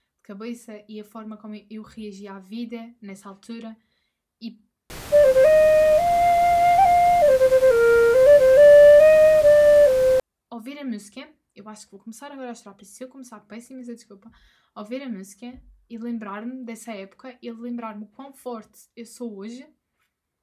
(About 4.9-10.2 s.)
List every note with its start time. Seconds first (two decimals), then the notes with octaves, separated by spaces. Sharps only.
5.11 D5
5.23 C5
5.33 C5
5.44 D#5
5.98 F5
6.77 G5
6.84 F5
7.21 D5
7.27 C5
7.38 C5
7.49 C5
7.60 C5
7.70 A#4
8.13 C5
8.26 D5
8.38 C5
8.56 D5
8.99 D#5
9.42 D5
9.85 C5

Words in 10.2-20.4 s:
ouvir a música, eu acho que vou começar agora a chorar, se eu começar, peço imensa desculpa, ouvir a música e lembrar-me dessa época e lembrar-me quão forte eu sou hoje,